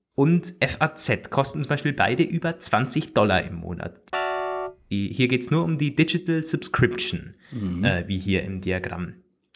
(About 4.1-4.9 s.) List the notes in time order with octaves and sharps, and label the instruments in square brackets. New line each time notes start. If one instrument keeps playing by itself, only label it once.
[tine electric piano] F#4 D5 E5 A5 D6 F6